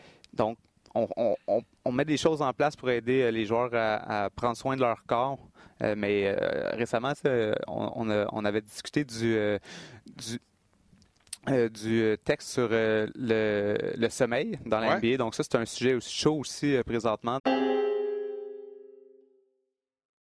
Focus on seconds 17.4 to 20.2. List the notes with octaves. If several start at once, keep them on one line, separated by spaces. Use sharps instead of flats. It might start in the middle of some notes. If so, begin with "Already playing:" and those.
C4 G4 G#4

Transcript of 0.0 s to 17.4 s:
donc, on, met des choses en place pour aider euh, les joueurs à, prendre soin de leur corps. mais récemment, on, avait discuté du, du texte sur le, sommeil dans la NBA. Donc ça, c'est un sujet aussi chaud aussi présentement.